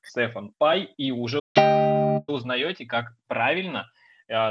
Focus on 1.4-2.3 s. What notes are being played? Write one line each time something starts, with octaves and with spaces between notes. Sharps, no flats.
D2 G4 D#5 G5